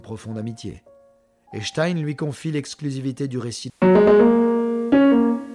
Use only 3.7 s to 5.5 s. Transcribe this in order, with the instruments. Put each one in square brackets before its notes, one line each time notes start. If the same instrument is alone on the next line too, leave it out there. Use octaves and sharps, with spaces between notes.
[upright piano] F#3
G#3
G#3
A#3
C#4
A#3